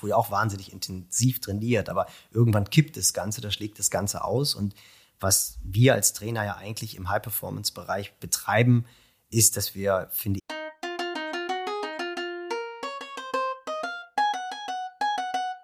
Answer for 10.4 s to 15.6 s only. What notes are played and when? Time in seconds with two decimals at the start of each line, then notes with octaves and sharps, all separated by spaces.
10.50 D#4
10.83 F4
10.99 F4
11.15 D#4
11.33 F4
11.49 F#4
11.67 G#4
11.83 D#4
11.99 F4
12.17 F4
12.50 A#4
12.83 C#5
13.01 C#5
13.17 C5
13.34 C5
13.67 D#5
13.83 F5
14.18 G#5
14.34 F#5
14.51 G#5
14.68 F#5
15.01 G#5
15.18 F#5
15.34 F#5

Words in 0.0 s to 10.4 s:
früher auch wahnsinnig intensiv trainiert, aber irgendwann kippt das Ganze, da schlägt das Ganze aus. Und was wir als Trainer ja eigentlich im High-Performance-Bereich betreiben, ist, dass wir, finde